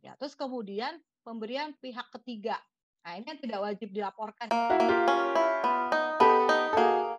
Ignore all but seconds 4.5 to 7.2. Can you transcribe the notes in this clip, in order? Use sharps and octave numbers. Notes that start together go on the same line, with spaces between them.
A#3
E4 F#4
A#3
F4 G4
C#4
E4
B3
D#4
B3 G4 A4
D#4
A4
A#3 F#4 G#4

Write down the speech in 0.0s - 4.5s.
itu. Ya. Terus kemudian pemberian pihak ketiga. Nah, ini yang tidak wajib dilaporkan